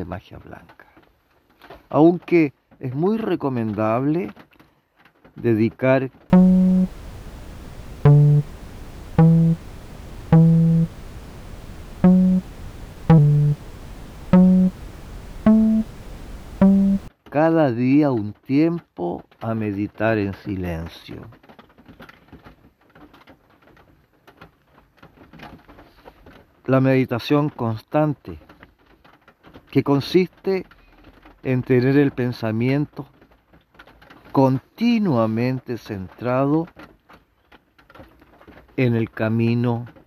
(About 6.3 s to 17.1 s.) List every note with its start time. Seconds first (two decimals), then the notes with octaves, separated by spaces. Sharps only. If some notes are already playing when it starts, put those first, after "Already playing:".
6.33 F#3
8.05 D3
9.18 E3
10.32 E3
12.04 F#3
13.10 E3
13.18 D3
14.33 F#3
15.46 A3
16.61 G3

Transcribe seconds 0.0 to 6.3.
magia blanca. Aunque es muy recomendable dedicar